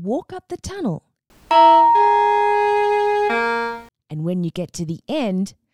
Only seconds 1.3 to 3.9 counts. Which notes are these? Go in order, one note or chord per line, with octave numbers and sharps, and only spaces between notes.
E4 A#5
G#4
A#3